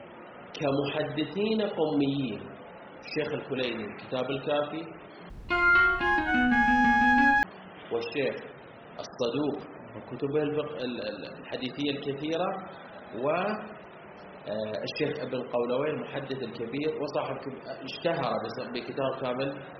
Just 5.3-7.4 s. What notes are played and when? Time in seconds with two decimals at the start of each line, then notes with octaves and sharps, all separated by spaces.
5.50 F4 F5
5.75 F#4
6.01 F4 G#5
6.18 D#4
6.26 F#5
6.34 B3
6.52 A#3 G#5
6.68 B3
6.84 A#3
7.01 B3
7.18 C#4